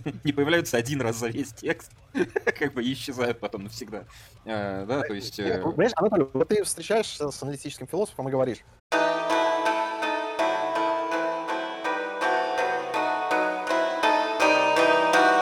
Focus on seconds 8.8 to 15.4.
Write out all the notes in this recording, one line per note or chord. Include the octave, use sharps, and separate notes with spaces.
E3 A3 D#4 G4
B2 A3 E4
A3 E4 A4
A3 D#4 A4
C3 F#3 A3 E4
D#3 A3 E4
E3 A3 C4 E4
F#3 A3 C4 E4
G3 D#4 G4 B4
E3 A3 C4 F#4
C3 F#3 B3
A3 D#4 F#4
F#3 B3 D#4
F#3 C4 E4
A3 D#4 A4
C3 D#3 G3 D#4
E3 G3 D#4
E3 G3 D#4 F#4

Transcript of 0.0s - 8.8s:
не появляются один раз за весь текст, как бы исчезают потом навсегда. Э, да, то есть... Понимаешь, Анатолий, вот ты встречаешься с аналитическим философом и говоришь,